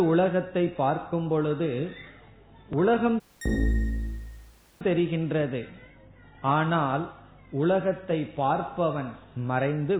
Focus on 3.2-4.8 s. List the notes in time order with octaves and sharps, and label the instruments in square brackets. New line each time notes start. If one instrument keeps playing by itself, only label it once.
[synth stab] A1 A#6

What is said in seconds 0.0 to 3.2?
உலகத்தை பார்க்கும் பொழுது உலகம்